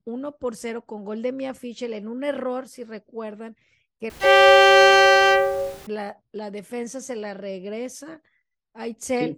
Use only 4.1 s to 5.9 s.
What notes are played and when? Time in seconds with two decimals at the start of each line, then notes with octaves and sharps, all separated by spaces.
4.23 G4 C#5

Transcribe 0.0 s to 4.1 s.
1 por 0 con gol de Mia Fischel en un error, si recuerdan, que